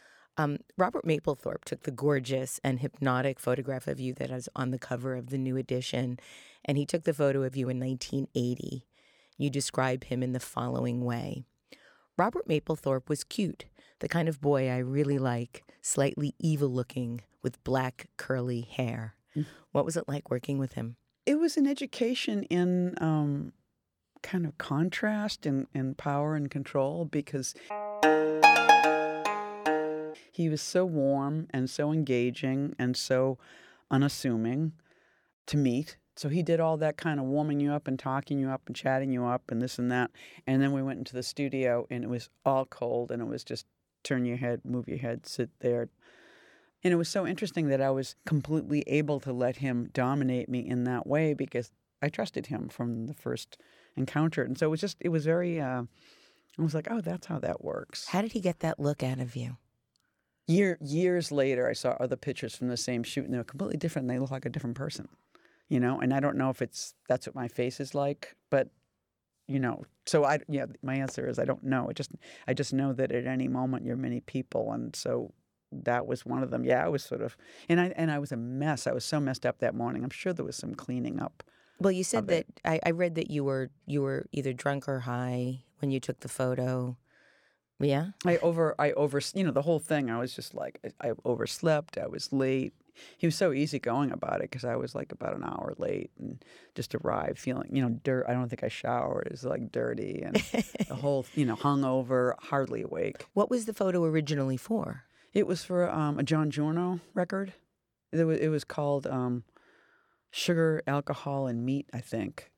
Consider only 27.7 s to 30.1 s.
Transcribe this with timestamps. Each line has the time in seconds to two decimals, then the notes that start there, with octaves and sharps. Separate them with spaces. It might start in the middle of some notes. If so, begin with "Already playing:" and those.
Already playing: G#3
28.03 D#3
28.43 A#3 G#5
28.56 F5
28.69 G#5
28.83 D#3
29.25 G#3
29.66 D#3